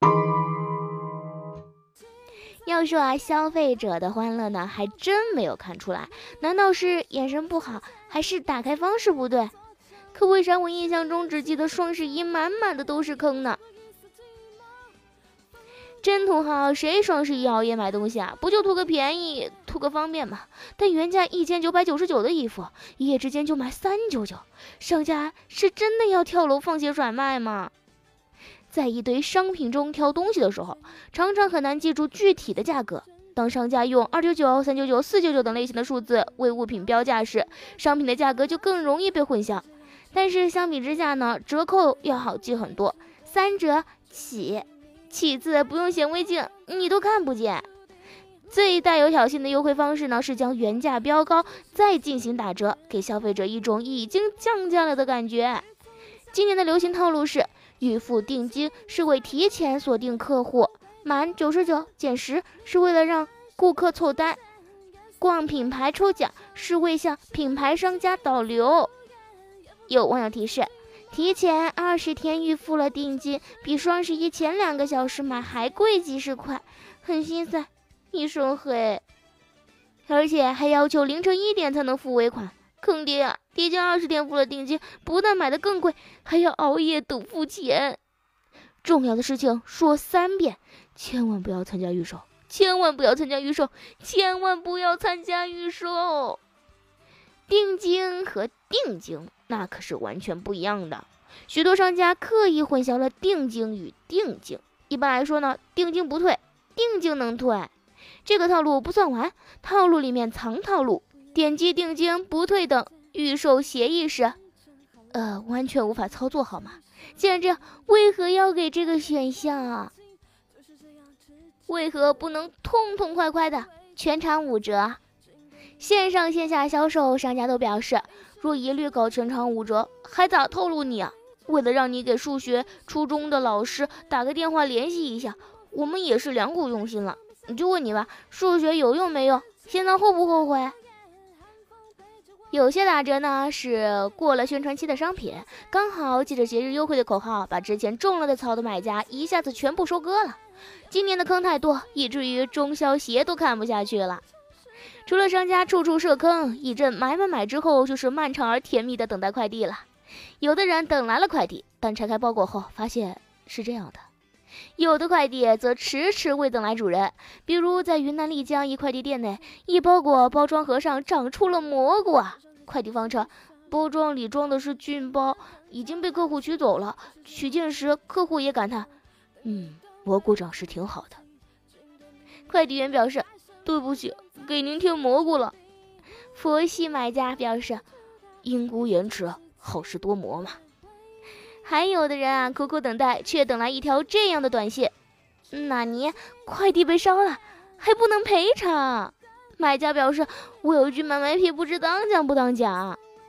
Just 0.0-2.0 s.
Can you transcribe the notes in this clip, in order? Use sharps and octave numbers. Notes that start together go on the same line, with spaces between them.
D#3 E3 G#4 B5 C6 D6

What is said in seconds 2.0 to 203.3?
要说啊，消费者的欢乐呢，还真没有看出来。难道是眼神不好，还是打开方式不对？可为啥我印象中只记得双十一满满的都是坑呢？真土豪，谁双十一熬夜买东西啊？不就图个便宜，图个方便吗？但原价一千九百九十九的衣服，一夜之间就卖三九九，商家是真的要跳楼放血甩卖吗？在一堆商品中挑东西的时候，常常很难记住具体的价格。当商家用二九九、三九九、四九九等类型的数字为物品标价时，商品的价格就更容易被混淆。但是相比之下呢，折扣要好记很多，三折起。其次，不用显微镜，你都看不见。最带有挑衅的优惠方式呢，是将原价标高，再进行打折，给消费者一种已经降价了的感觉。今年的流行套路是：预付定金是为提前锁定客户，满九十九减十是为了让顾客凑单，逛品牌抽奖是为向品牌商家导流。有网友提示。提前二十天预付了定金，比双十一前两个小时买还贵几十块，很心塞，你说黑？而且还要求凌晨一点才能付尾款，坑爹啊！提前二十天付了定金，不但买的更贵，还要熬夜等付钱。重要的事情说三遍，千万不要参加预售，千万不要参加预售，千万不要参加预售。定金和定金。那可是完全不一样的。许多商家刻意混淆了定金与定金。一般来说呢，定金不退，定金能退。这个套路不算完，套路里面藏套路。点击定金不退等预售协议时，呃，完全无法操作，好吗？既然这样，为何要给这个选项啊？为何不能痛痛快快的全场五折？线上线下销售商家都表示。若一律搞全场五折，还咋透露你啊？为了让你给数学初中的老师打个电话联系一下，我们也是良苦用心了。你就问你吧，数学有用没用？现在后不后悔？有些打折呢是过了宣传期的商品，刚好借着节日优惠的口号，把之前种了的草的买家一下子全部收割了。今年的坑太多，以至于中消协都看不下去了。除了商家处处设坑，一阵买买买之后，就是漫长而甜蜜的等待快递了。有的人等来了快递，但拆开包裹后发现是这样的；有的快递则迟迟未等来主人。比如在云南丽江一快递店内，一包裹包装盒上长出了蘑菇啊！快递方称包装里装的是菌包，已经被客户取走了。取件时，客户也感叹：“嗯，蘑菇长势挺好的。”快递员表示：“对不起，给您添蘑菇了。”佛系买家表示：“因故延迟，好事多磨嘛。”还有的人啊，苦苦等待，却等来一条这样的短信：“纳尼？快递被烧了，还不能赔偿？”买家表示：“我有一句买卖屁，不知当讲不当讲。”